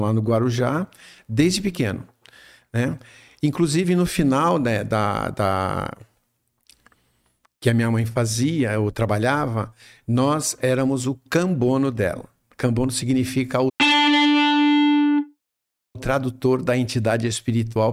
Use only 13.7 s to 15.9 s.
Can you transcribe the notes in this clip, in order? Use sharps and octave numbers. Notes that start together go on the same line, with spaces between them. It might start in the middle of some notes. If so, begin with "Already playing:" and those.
D4 A5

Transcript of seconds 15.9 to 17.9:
tradutor da entidade espiritual